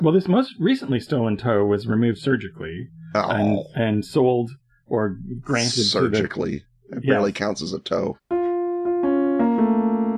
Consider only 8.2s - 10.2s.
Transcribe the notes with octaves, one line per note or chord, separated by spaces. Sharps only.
F4
F4
C#4
A#3
A3